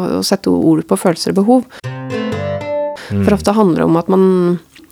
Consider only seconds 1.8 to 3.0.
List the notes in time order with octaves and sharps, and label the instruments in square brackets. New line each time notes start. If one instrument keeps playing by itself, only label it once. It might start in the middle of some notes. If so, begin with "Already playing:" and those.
[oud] C3
A3 B3 C4
G2 D3
D4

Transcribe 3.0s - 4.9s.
For ofte handler det om at man